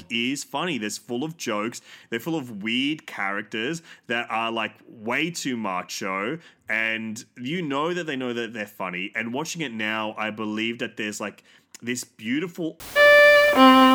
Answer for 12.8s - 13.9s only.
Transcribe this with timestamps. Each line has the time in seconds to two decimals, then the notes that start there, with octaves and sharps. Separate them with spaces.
12.96 D5
13.56 C4